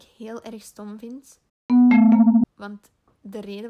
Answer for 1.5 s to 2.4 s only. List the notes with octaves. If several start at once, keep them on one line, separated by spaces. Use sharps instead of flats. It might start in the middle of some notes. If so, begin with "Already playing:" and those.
B3
A3
A#3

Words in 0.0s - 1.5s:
heel erg stom vind,